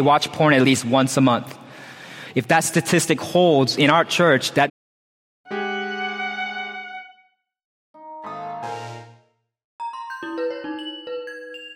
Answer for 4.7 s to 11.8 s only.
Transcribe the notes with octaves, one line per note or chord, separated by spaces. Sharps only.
G#3 G4 G#4 F#5
D#4
G#1 A#3 A4 A#4 F5 D#6
A#2 A4 A#4 C5 G#5 B5
A#5
C6
G6
E4
B4
C#5
D#4
F#7
B4
G#6
F7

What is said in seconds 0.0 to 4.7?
watch porn at least once a month. If that statistic holds in our church, that